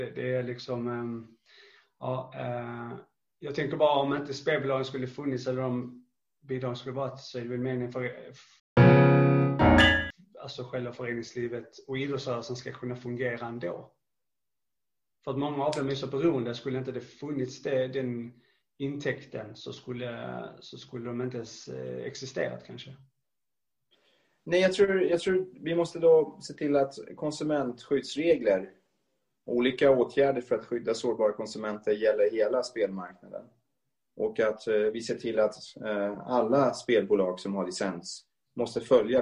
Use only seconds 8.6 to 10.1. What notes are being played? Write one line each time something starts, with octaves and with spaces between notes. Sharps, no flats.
C#3 F3 B3 C#4
A1 E2 D#4
G#6 A6 B6 F7 F#7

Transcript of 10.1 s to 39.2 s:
alltså själva föreningslivet och idrottsrörelsen ska kunna fungera ändå. För att många av dem är så beroende, skulle inte det funnits det, den intäkten så skulle, så skulle de inte ens eh, existerat kanske. Nej, jag tror, jag tror vi måste då se till att konsumentskyddsregler, olika åtgärder för att skydda sårbara konsumenter gäller hela spelmarknaden. Och att eh, vi ser till att eh, alla spelbolag som har licens måste följa